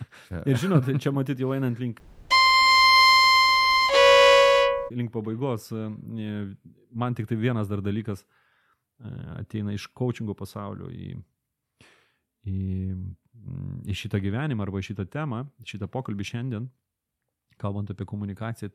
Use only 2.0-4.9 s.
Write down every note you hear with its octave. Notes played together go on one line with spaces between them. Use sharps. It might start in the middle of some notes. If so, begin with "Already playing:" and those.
C6
B4 C#5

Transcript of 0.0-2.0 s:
Ir žinot, čia matyti jau einant link,